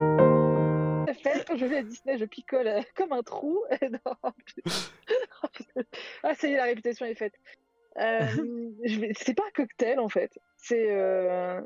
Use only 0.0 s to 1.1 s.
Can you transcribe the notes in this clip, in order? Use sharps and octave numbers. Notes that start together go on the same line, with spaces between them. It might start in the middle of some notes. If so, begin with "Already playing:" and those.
Already playing: D#2 D#3 A#4
D#2 C5
D#3